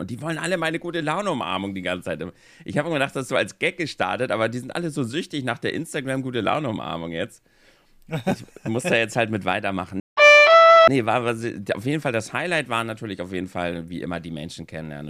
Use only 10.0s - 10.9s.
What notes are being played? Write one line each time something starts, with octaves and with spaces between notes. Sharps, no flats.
D5
E5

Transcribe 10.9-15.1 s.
Nee, war, war auf jeden Fall das Highlight war natürlich auf jeden Fall, wie immer, die Menschen kennenlernen